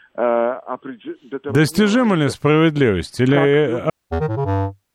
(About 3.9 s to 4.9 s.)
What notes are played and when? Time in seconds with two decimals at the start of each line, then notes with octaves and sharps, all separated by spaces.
4.12 E2
4.20 D#3
4.29 A2
4.37 C#3
4.45 G2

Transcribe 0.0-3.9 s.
э, определ- Достижима ли справедливость? Или Как любовь.